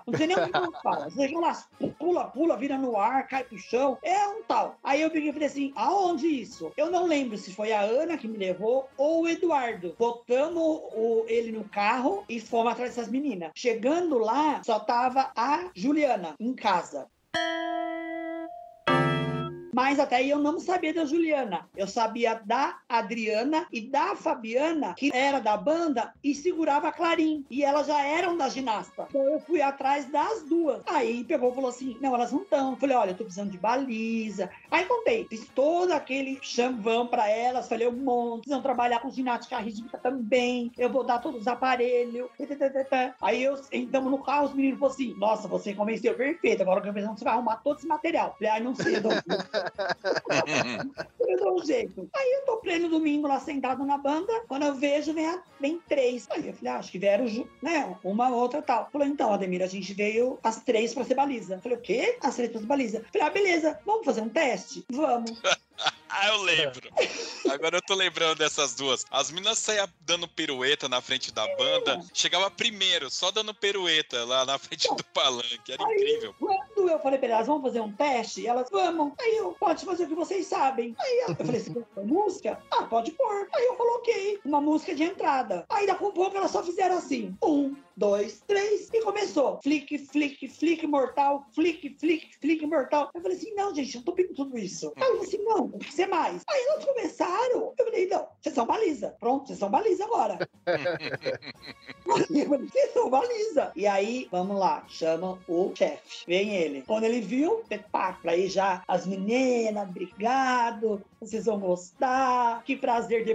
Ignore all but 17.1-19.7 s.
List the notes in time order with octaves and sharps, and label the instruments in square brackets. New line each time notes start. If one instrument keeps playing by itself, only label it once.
[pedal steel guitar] E4 [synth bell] E5 F5
[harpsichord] E2 D3 [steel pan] C4 D5 [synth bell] F4 [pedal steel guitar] E5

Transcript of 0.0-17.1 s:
Não sei nem o que eu falo. Você chega lá, pula, pula, vira no ar, cai pro chão. É um tal. Aí eu peguei e falei assim: aonde isso? Eu não lembro se foi a Ana que me levou ou o Eduardo. Botamos o, ele no carro e fomos atrás dessas meninas. Chegando lá, só tava a Juliana em casa.